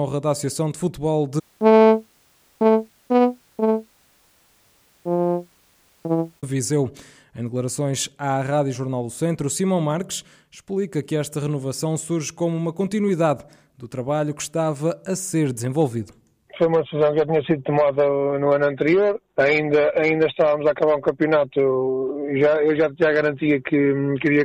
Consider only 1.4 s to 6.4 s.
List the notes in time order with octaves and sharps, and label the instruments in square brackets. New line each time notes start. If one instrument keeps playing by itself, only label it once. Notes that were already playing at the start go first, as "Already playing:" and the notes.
[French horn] A3
A3
B3
A3
F3
E3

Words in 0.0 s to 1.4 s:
Honra da Associação de Futebol de